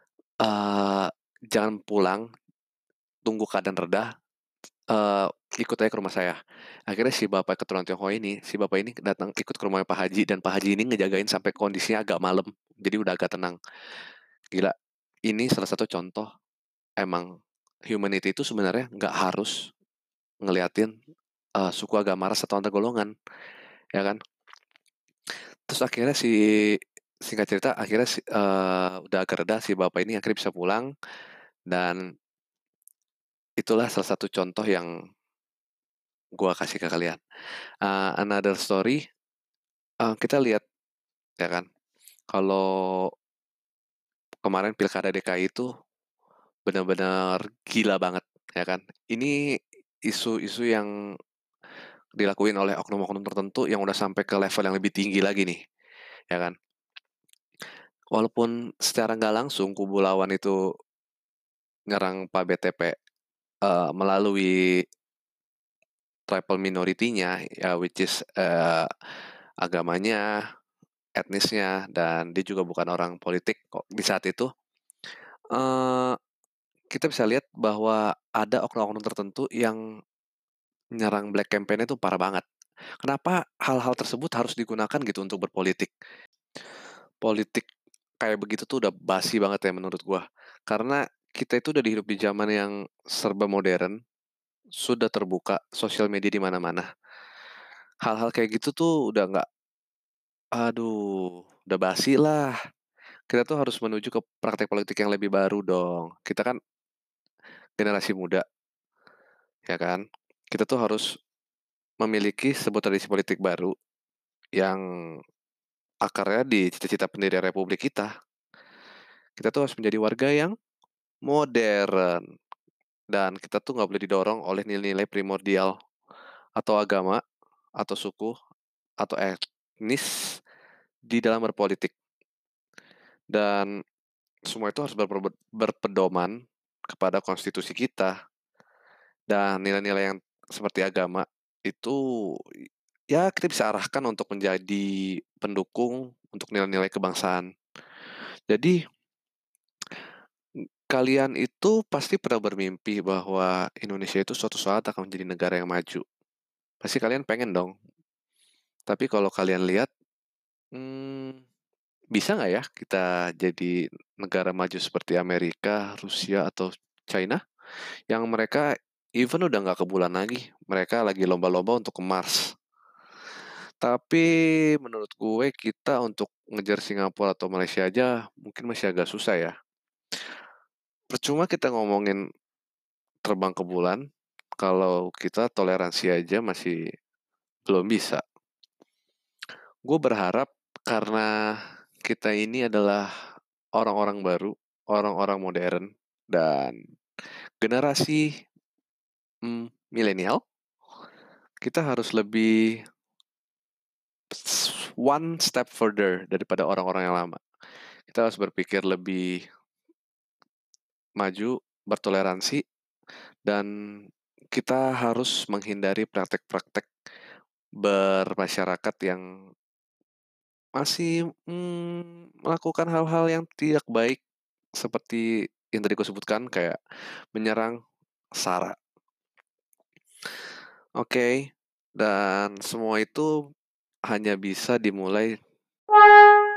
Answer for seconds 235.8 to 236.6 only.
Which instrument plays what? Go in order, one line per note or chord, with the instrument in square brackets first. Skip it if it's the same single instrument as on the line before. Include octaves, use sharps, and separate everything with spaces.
[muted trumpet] G#4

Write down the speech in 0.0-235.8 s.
uh, jangan pulang tunggu keadaan reda uh, ikut aja ke rumah saya. Akhirnya si bapak keturunan Tionghoa ini si bapak ini datang ikut ke rumah Pak Haji dan Pak Haji ini ngejagain sampai kondisinya agak malam. Jadi udah agak tenang. Gila ini salah satu contoh emang humanity itu sebenarnya nggak harus ngeliatin uh, suku agama ras atau antar golongan ya kan? Terus akhirnya si singkat cerita akhirnya si, uh, udah agak reda si bapak ini akhirnya bisa pulang. Dan itulah salah satu contoh yang gua kasih ke kalian. Uh, another story uh, kita lihat ya kan? Kalau kemarin pilkada DKI itu benar-benar gila banget ya kan? Ini isu-isu yang dilakuin oleh oknum-oknum tertentu yang udah sampai ke level yang lebih tinggi lagi nih, ya kan? Walaupun secara nggak langsung kubu lawan itu nyerang Pak BTP uh, eh, melalui tribal minoritinya, ya which is uh, agamanya, etnisnya, dan dia juga bukan orang politik kok di saat itu. Uh, kita bisa lihat bahwa ada oknum-oknum tertentu yang nyerang black campaign itu parah banget. Kenapa hal-hal tersebut harus digunakan gitu untuk berpolitik? Politik kayak begitu tuh udah basi banget ya menurut gua. Karena kita itu udah hidup di zaman yang serba modern, sudah terbuka, sosial media di mana-mana. Hal-hal kayak gitu tuh udah nggak, aduh, udah basi lah. Kita tuh harus menuju ke praktek politik yang lebih baru dong. Kita kan generasi muda, ya kan? kita tuh harus memiliki sebuah tradisi politik baru yang akarnya di cita-cita pendirian republik kita. Kita tuh harus menjadi warga yang modern dan kita tuh nggak boleh didorong oleh nilai-nilai primordial atau agama atau suku atau etnis di dalam berpolitik. Dan semua itu harus ber berpedoman kepada konstitusi kita dan nilai-nilai yang seperti agama itu ya kita bisa arahkan untuk menjadi pendukung untuk nilai-nilai kebangsaan. Jadi kalian itu pasti pernah bermimpi bahwa Indonesia itu suatu saat akan menjadi negara yang maju. Pasti kalian pengen dong. Tapi kalau kalian lihat, hmm, bisa nggak ya kita jadi negara maju seperti Amerika, Rusia, atau China? Yang mereka even udah nggak ke bulan lagi. Mereka lagi lomba-lomba untuk ke Mars. Tapi menurut gue kita untuk ngejar Singapura atau Malaysia aja mungkin masih agak susah ya percuma kita ngomongin terbang ke bulan kalau kita toleransi aja masih belum bisa. Gue berharap karena kita ini adalah orang-orang baru, orang-orang modern, dan generasi mm, milenial, kita harus lebih one step further daripada orang-orang yang lama. Kita harus berpikir lebih maju, bertoleransi, dan kita harus menghindari praktek-praktek bermasyarakat yang masih hmm, melakukan hal-hal yang tidak baik seperti yang tadi gue sebutkan kayak menyerang sara. Oke, dan semua itu hanya bisa dimulai